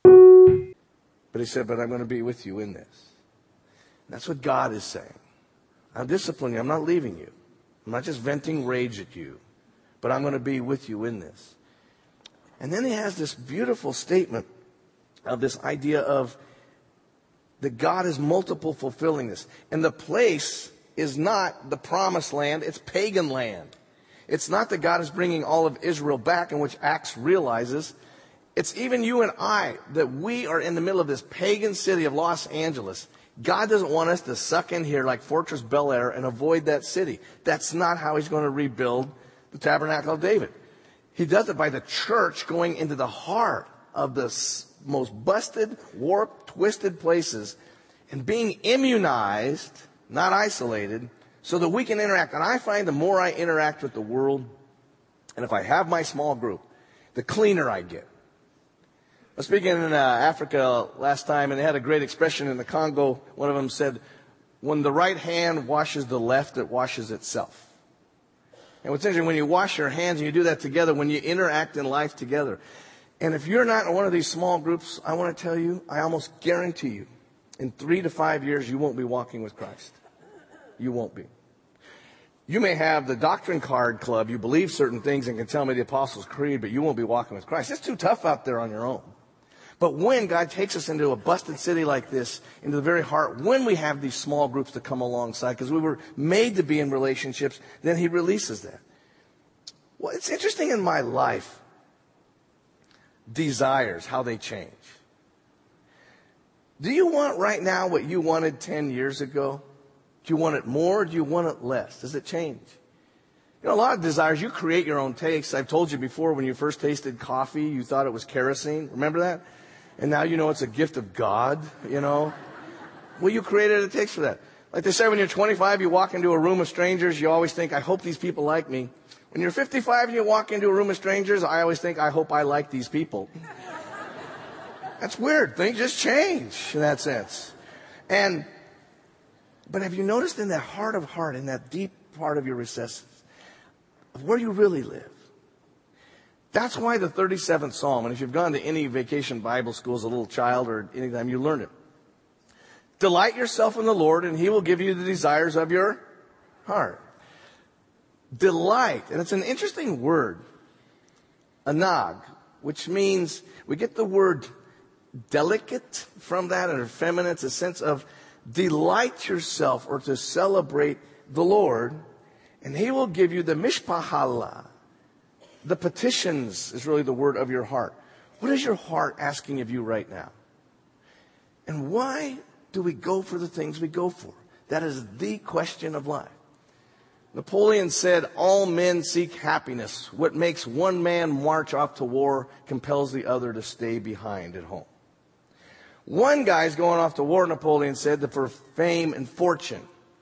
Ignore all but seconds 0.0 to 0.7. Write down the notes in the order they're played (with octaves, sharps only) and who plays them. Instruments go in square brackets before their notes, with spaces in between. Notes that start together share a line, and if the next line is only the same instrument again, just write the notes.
[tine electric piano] F#4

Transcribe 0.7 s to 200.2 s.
but he said, but I'm going to be with you in this. And that's what God is saying. I'm disciplining you. I'm not leaving you. I'm not just venting rage at you. but I'm going to be with you in this. And then he has this beautiful statement of this idea of that God is multiple fulfilling this. And the place is not the promised land, it's pagan land. It's not that God is bringing all of Israel back, in which Acts realizes. It's even you and I that we are in the middle of this pagan city of Los Angeles. God doesn't want us to suck in here like Fortress Bel Air and avoid that city. That's not how He's going to rebuild the tabernacle of David. He does it by the church going into the heart of the most busted, warped, twisted places and being immunized, not isolated, so that we can interact. And I find the more I interact with the world, and if I have my small group, the cleaner I get. I was speaking in uh, Africa last time, and they had a great expression in the Congo. One of them said, when the right hand washes the left, it washes itself. And what's interesting, when you wash your hands and you do that together, when you interact in life together, and if you're not in one of these small groups, I want to tell you, I almost guarantee you, in three to five years, you won't be walking with Christ. You won't be. You may have the doctrine card club, you believe certain things and can tell me the Apostles' Creed, but you won't be walking with Christ. It's too tough out there on your own. But when God takes us into a busted city like this, into the very heart, when we have these small groups to come alongside, because we were made to be in relationships, then He releases that. Well, it's interesting in my life, desires, how they change. Do you want right now what you wanted 10 years ago? Do you want it more? do you want it less? Does it change? You know, a lot of desires, you create your own tastes. I've told you before when you first tasted coffee, you thought it was kerosene. Remember that? And now you know it's a gift of God, you know? Well, you created a taste for that. Like they say, when you're 25, you walk into a room of strangers, you always think, I hope these people like me. When you're 55 and you walk into a room of strangers, I always think, I hope I like these people. That's weird. Things just change in that sense. And, but have you noticed in that heart of heart, in that deep part of your recesses, of where you really live? That's why the 37th Psalm, and if you've gone to any vacation Bible school as a little child or anytime, you learn it. Delight yourself in the Lord and He will give you the desires of your heart. Delight, and it's an interesting word, anag, which means we get the word delicate from that and feminine. It's a sense of delight yourself or to celebrate the Lord, and He will give you the mishpahala. The petitions is really the word of your heart. What is your heart asking of you right now? And why do we go for the things we go for? That is the question of life. Napoleon said, all men seek happiness. What makes one man march off to war compels the other to stay behind at home. One guy's going off to war, Napoleon said, for fame and fortune.